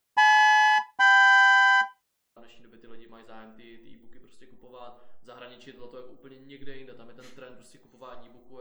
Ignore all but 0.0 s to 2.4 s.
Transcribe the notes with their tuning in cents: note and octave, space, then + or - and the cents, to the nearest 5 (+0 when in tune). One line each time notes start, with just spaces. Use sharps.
G#5 +45 B5 +10
G5 +0 B5 +30